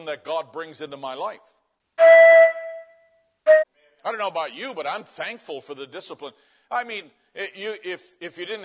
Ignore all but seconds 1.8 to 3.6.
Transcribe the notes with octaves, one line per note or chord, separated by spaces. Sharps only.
E5
D#5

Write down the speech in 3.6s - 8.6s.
I don't know about you, but I'm thankful for the discipline. I mean, you, if, if you didn't